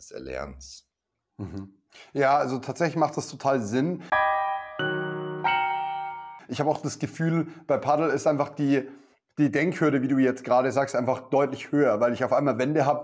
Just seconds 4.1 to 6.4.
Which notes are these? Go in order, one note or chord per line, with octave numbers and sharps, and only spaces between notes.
D#5 G5 B5 D6 G#6
D#3 F#3 F#6 F#7
G5 A#5 F6 C#7 E7 F#7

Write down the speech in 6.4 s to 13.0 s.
Ich habe auch das Gefühl, bei Paddle ist einfach die, die Denkhürde, wie du jetzt gerade sagst, einfach deutlich höher, weil ich auf einmal Wände habe,